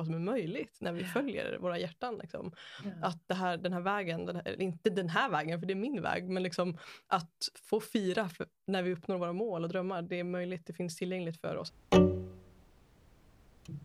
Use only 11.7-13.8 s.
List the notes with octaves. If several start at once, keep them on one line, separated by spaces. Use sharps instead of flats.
F#2 F#3 D4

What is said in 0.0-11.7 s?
som är möjligt när vi följer våra hjärtan. Liksom. Att det här, den här vägen, den här, inte den här vägen för det är min väg, men liksom att få fira när vi uppnår våra mål och drömmar, det är möjligt, det finns tillgängligt för oss